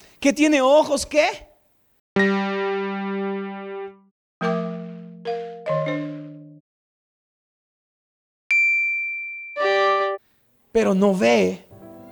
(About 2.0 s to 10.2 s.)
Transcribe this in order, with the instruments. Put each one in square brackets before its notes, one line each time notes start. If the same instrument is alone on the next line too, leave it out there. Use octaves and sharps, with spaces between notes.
[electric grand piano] G3 A#6
[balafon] F3 A3 A#4 E5 G5 D6
A#4 F5
D#3 C#5 D#5
D4 C5
[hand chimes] D7
[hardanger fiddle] G4 D5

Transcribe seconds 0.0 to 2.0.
que tiene ojos, ¿qué?